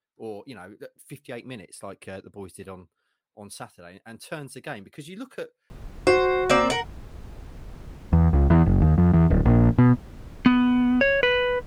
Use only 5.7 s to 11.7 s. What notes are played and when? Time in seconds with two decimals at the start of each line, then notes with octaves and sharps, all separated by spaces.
6.07 F#4 C5
6.49 A#3 C4 D5
6.70 A#4 F#5
8.13 E2
8.33 C#2
8.50 E2
8.66 F#1
8.82 D#2
8.98 F2
9.13 E2
9.30 D1
9.45 A#1
9.78 B2
10.46 B3
11.01 C#5
11.23 B4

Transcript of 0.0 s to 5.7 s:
or, you know, 58 minutes, like uh, the boys did on on Saturday, and turns the game. Because you look at